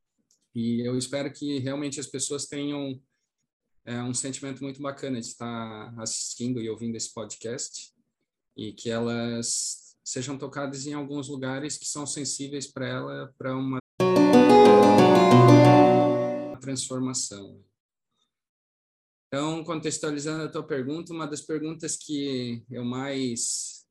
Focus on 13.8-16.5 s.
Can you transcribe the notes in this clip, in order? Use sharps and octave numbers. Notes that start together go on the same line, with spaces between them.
F#3
D4
B3
G#4
G#2
D4
F#3
F4
B2
D4
F#3